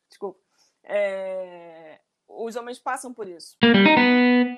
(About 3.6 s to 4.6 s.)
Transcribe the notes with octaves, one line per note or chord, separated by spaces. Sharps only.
A#3
G3
D#4
B3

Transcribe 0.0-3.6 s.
Desculpa. É... Os homens passam por isso.